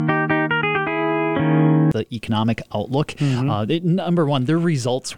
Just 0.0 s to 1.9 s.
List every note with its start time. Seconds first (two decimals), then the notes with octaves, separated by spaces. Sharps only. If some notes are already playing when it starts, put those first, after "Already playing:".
Already playing: D#3 A#3
0.09 D#4 G4
0.30 D#4 G4
0.51 A#4
0.63 G#4
0.75 G4
0.87 E4 G#4
1.36 D#3 A#3 C#4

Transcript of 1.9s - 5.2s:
the economic outlook. Uh, it- number one, their results